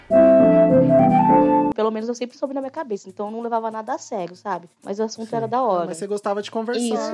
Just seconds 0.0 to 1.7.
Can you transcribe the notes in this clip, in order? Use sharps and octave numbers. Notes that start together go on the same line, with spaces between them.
G3 C4 E4 E5
F3 A3 D4
C3 E3 A3 D4 C5
E5
E3 G3 B3 G5
G5
A5
A3 D4 F4 C5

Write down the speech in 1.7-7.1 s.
Pelo menos eu sempre soube na minha cabeça. Então eu não levava nada a sério, sabe? Mas o assunto era da hora. Mas você gostava de conversar.